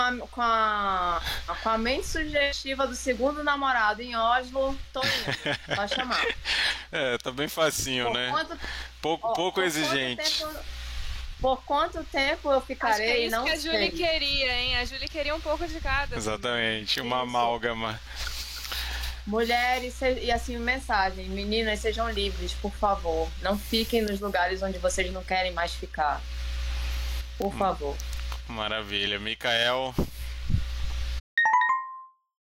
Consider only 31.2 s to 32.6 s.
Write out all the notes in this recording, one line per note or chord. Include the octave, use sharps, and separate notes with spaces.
A#6
A5
B5
A#6
C6